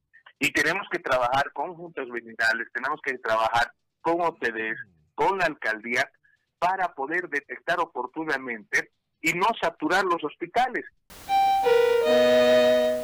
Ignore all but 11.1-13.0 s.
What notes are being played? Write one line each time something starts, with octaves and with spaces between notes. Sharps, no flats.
G5
A#4 B4
B3 D#5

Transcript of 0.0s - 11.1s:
Y tenemos que trabajar con juntas vecinales, tenemos que trabajar con OTDs, con la alcaldía, para poder detectar oportunamente y no saturar los hospitales.